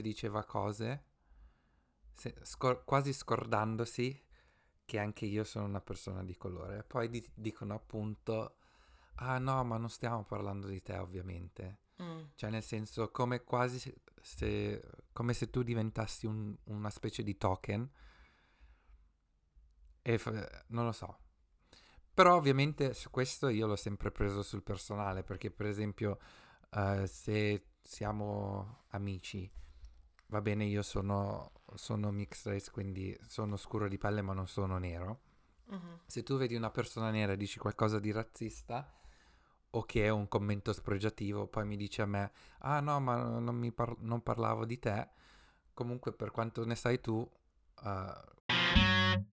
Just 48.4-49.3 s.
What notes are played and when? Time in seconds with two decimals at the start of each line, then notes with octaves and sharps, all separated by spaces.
48.50 B2 F3
48.76 G2 F#3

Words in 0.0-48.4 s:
diceva cose se, scor- quasi scordandosi che anche io sono una persona di colore. Poi di- dicono appunto, ah no, ma non stiamo parlando di te ovviamente. Mm. Cioè nel senso come quasi se, come se tu diventassi un, una specie di token. E f- non lo so. Però ovviamente su questo io l'ho sempre preso sul personale perché per esempio uh, se siamo amici va bene, io sono, sono mixed race, quindi sono scuro di pelle ma non sono nero. Mhm. Se tu vedi una persona nera e dici qualcosa di razzista o che è un commento spregiativo, poi mi dici a me, ah no, ma non, mi par- non parlavo di te, comunque per quanto ne sai tu, eh,